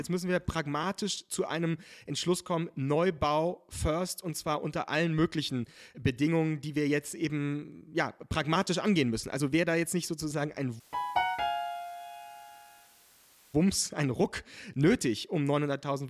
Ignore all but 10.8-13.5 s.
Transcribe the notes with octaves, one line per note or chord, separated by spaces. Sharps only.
G#5 B5
F#5 A#5
F5 G#5